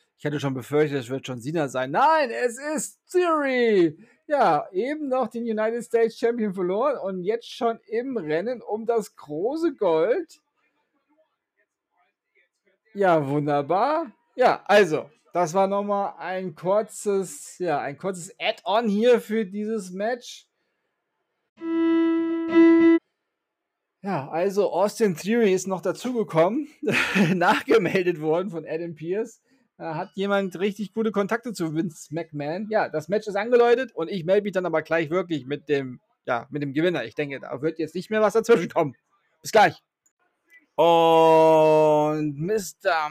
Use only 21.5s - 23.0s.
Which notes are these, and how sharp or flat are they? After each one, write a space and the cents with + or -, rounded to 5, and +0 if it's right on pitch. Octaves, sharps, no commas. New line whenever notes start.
E4 +0
E4 +10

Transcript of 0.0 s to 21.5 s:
Ich hatte schon befürchtet, es wird schon Sina sein. Nein, es ist Theory. Ja, eben noch den United States Champion verloren und jetzt schon im Rennen um das große Gold. Ja, wunderbar. Ja, also, das war nochmal ein kurzes, ja, ein kurzes Add-on hier für dieses Match.